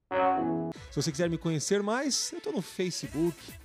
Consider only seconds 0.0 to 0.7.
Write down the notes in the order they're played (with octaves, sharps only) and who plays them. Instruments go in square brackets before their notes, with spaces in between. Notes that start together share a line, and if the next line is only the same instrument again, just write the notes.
[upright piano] F#2 [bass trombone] F#3
[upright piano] E3 B3 E4 G#4